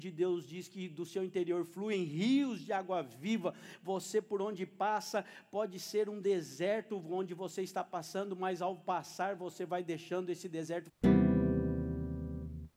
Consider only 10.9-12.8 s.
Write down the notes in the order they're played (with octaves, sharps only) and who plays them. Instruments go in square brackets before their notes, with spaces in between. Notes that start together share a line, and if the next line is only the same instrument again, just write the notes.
[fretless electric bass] D#2 C3 E3 [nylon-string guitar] G3 B3 C4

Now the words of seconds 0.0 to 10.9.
de Deus diz que do seu interior fluem rios de água viva. Você, por onde passa, pode ser um deserto onde você está passando, mas ao passar você vai deixando esse deserto